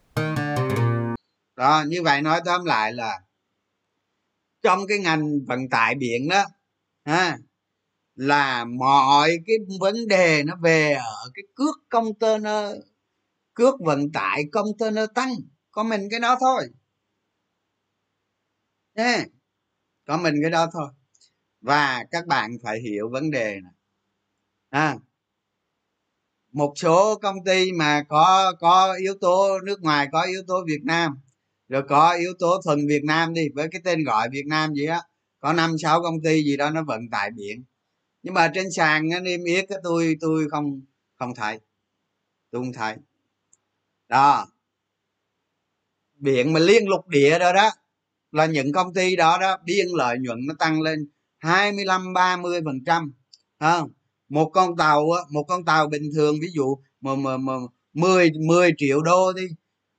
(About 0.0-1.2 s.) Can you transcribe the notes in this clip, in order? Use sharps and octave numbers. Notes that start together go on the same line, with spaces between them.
D#3
D3
C3
G#2
A#2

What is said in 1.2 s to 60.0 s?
Đó, như vậy nói tóm lại là trong cái ngành vận tải biển đó, ha, là mọi cái vấn đề nó về ở cái cước container, cước vận tải container tăng. Có mình cái đó thôi. Nha có mình cái đó thôi. Và các bạn phải hiểu vấn đề này. À, một số công ty mà có có yếu tố nước ngoài có yếu tố việt nam rồi có yếu tố thuần việt nam đi với cái tên gọi việt nam gì á có năm sáu công ty gì đó nó vận tải biển. Nhưng mà trên sàn niêm yết tôi tôi không không thấy. Tôi không thấy. Đó. Biển mà liên lục địa đó đó là những công ty đó đó biên lợi nhuận nó tăng lên 25 30 phần trăm không? Một con tàu một con tàu bình thường ví dụ mà, mà, mà 10 10 triệu đô đi